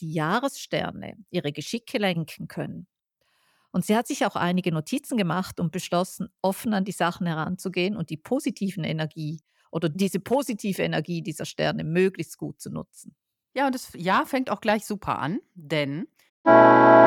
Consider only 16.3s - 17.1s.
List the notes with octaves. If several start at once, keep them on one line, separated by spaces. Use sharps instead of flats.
B2 A3 C#4 E4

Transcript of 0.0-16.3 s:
die Jahressterne ihre Geschicke lenken können. Und sie hat sich auch einige Notizen gemacht und beschlossen, offen an die Sachen heranzugehen und die positiven Energie oder diese positive Energie dieser Sterne möglichst gut zu nutzen. Ja, und das Jahr fängt auch gleich super an, denn